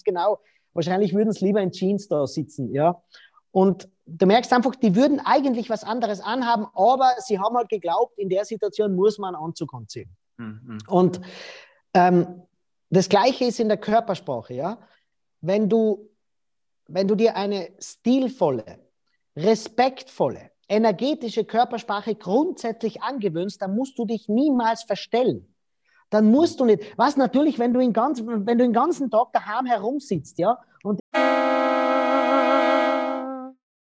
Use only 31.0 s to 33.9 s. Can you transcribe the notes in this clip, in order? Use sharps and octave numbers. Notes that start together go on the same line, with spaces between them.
C4 C#4 D#4 E4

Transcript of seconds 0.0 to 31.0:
genau, wahrscheinlich würden es lieber in Jeans da sitzen, ja. Und du merkst einfach, die würden eigentlich was anderes anhaben, aber sie haben halt geglaubt, in der Situation muss man Anzug anziehen. Mhm. Und ähm, das Gleiche ist in der Körpersprache, ja. Wenn du, wenn du dir eine stilvolle, respektvolle, energetische Körpersprache grundsätzlich angewöhnst, dann musst du dich niemals verstellen. Dann musst du nicht. Was natürlich, wenn du, den ganzen, wenn du den ganzen Tag daheim herumsitzt, ja, und